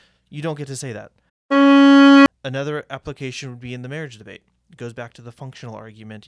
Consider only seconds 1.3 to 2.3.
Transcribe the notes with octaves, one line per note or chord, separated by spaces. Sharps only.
C#4